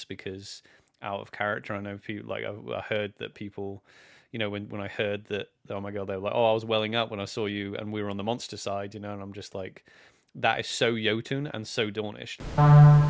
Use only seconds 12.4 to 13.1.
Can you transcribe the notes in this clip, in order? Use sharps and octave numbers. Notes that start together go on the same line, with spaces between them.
D3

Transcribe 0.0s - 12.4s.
because out of character. I know people like I, I heard that people you know when when I heard that oh my god they were like oh I was welling up when I saw you and we were on the monster side you know? And I'm just like that is so Jotun and so Dawnish.